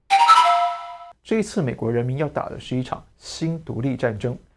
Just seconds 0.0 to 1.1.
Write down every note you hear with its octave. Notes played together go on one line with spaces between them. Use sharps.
G5
A#5
E6
B5
F5